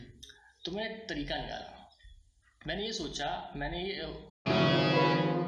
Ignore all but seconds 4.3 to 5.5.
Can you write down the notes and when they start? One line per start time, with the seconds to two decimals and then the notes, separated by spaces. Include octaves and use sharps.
4.46 G#1 A2 C#3 F3 F#3 C#4
4.94 B4